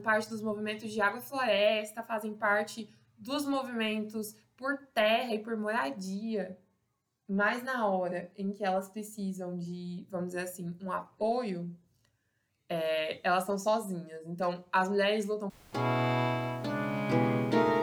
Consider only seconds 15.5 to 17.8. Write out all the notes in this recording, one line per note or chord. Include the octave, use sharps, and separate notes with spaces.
B2 C#4 E4 G#4
C#3 G#3 D4
B2 E3 G4
A3 D#4 F4 G#4 A#4